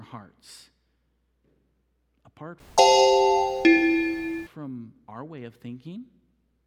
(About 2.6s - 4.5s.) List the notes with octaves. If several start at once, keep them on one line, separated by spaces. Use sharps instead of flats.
G4 C5 F5 G5 A5
E4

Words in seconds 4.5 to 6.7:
from our way of thinking,